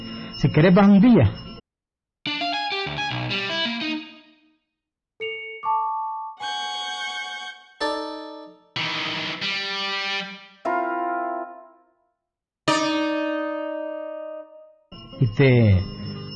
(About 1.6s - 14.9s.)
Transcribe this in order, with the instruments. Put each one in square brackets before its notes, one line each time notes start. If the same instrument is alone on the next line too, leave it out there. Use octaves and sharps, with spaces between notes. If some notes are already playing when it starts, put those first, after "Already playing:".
[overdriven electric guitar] D4
F5
G#5
G4
D2
G#5
B1
G3
E4
A#3
D#4
[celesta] A4 C#7 F7
A5 C#6 D6
[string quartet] F#5 C#6 G6 [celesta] G#5
[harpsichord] D#4 A4 D5
[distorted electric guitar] D#3 E3
G3
[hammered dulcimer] C4 E4 F4 A#4
[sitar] D#4 D5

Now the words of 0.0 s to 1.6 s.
Si quieres vas un día